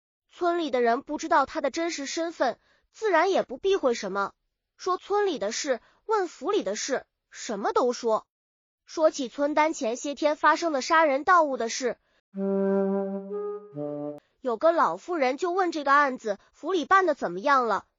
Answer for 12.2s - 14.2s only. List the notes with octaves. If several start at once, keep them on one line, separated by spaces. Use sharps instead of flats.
G3
G#4
D3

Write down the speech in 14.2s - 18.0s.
有个老妇人就问这个案子府里办的怎么样了。